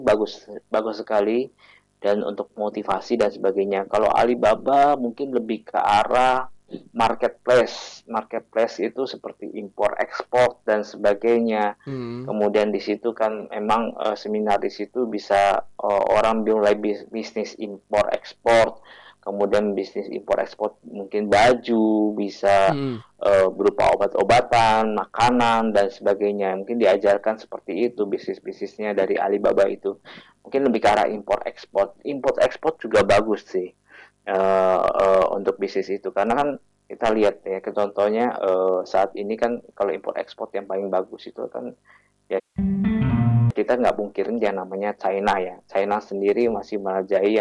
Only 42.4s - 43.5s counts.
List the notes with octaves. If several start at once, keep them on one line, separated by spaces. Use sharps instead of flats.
G3
A3
C3
A#2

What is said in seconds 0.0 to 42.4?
bagus bagus sekali dan untuk motivasi dan sebagainya. Kalau Alibaba mungkin lebih ke arah marketplace. Marketplace itu seperti impor ekspor dan sebagainya. Hmm. Kemudian di situ kan memang eh, seminar di situ bisa eh, orang mulai bis- bisnis impor ekspor. Kemudian bisnis impor ekspor mungkin baju, bisa Hmm. eh, berupa obat-obatan, makanan dan sebagainya. Mungkin diajarkan seperti itu bisnis-bisnisnya dari Alibaba itu. Mungkin lebih ke arah impor ekspor. Impor ekspor juga bagus sih eh, untuk bisnis itu karena kan kita lihat ya contohnya eh, saat ini kan kalau impor ekspor yang paling bagus itu kan ya